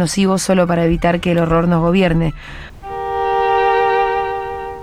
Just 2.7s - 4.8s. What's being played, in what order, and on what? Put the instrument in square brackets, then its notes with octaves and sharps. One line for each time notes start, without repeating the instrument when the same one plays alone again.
[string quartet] G4 A#4